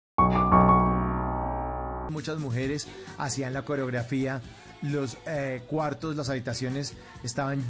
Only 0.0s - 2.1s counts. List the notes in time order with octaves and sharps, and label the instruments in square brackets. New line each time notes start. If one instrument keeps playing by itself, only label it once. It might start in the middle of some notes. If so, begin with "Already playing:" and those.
[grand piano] B1 C#6
D6
B1 C#6
C#6